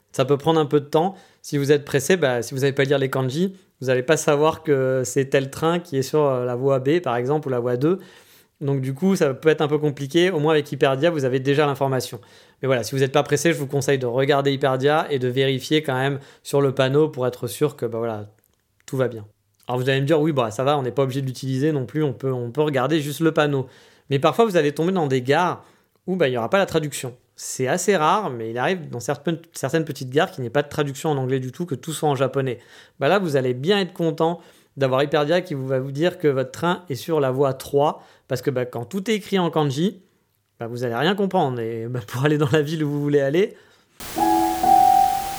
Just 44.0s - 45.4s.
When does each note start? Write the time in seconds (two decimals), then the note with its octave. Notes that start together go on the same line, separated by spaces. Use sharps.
44.16 E4 F#5 G#5
44.63 F#5 G5